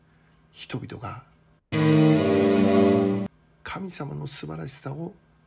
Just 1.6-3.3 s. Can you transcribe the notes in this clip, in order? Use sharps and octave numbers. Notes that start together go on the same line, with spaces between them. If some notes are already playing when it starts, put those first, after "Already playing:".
A2 D#3
G2
G2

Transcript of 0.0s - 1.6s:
人々が